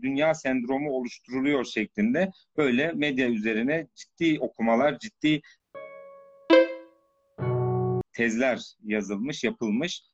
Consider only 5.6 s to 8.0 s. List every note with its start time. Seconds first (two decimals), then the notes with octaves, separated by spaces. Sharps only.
5.75 C#5
6.50 E4 C5
7.38 F#1 B2 F#4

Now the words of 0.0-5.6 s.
dünya sendromu oluşturuluyor şeklinde böyle medya üzerine ciddi okumalar, ciddi